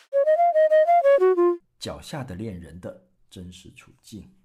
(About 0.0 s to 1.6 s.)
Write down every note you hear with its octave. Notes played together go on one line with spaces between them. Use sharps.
C#5
D#5
F5
D#5
D#5
F5
C#5
F#4
F4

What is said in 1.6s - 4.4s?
脚下的恋人的真实处境。